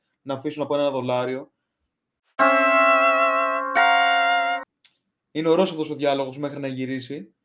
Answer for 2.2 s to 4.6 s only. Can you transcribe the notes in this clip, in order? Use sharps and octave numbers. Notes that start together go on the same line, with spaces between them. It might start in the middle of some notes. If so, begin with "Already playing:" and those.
C4 C#4 E5
F5 F#5 A#5